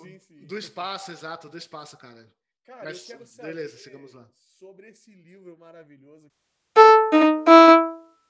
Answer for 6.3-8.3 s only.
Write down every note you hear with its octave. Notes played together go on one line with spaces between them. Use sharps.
A4
D#4
E4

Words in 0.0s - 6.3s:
sim, sim. do espaço, exato, do espaço, cara. Cara, Mas, eu quero saber beleza, chegamos lá. sobre esse livro maravilhoso